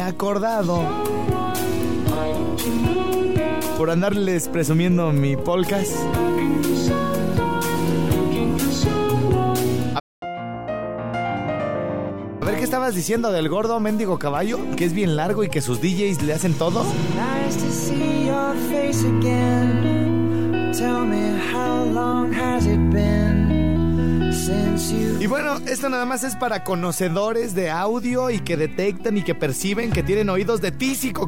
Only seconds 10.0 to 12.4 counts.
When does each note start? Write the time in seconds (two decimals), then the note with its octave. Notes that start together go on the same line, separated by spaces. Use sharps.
10.22 F3 F5
10.37 A#2
10.53 A#1
10.68 A3 D#5
10.83 F3
10.98 A#2
11.13 F3 F5
11.25 G2 G5
11.37 F5
11.45 G1 D#5
11.59 A3 D5
11.75 F3
11.89 G2
12.05 G3
12.21 A2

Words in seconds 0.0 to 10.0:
he acordado por andarles presumiendo mi podcast. A